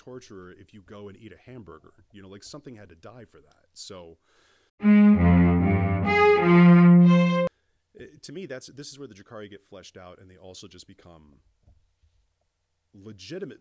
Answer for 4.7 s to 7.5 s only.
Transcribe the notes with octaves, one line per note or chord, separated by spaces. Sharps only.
G#3
F2
G2
G#4
F3
C5